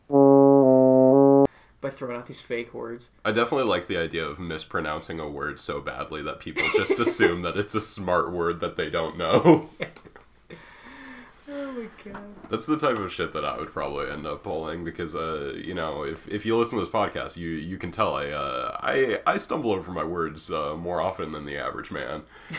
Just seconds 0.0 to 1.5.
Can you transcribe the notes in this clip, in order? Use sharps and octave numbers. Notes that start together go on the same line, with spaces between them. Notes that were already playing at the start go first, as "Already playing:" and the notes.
C#3
C3
C#3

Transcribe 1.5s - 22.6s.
by throwing out these fake words. I definitely like the idea of mispronouncing a word so badly that people just assume that it's a smart word that they don't know. Oh my god. That's the type of shit that I would probably end up pulling because, uh, you know, if, if you listen to this podcast, you you can tell I uh, I I stumble over my words uh, more often than the average man,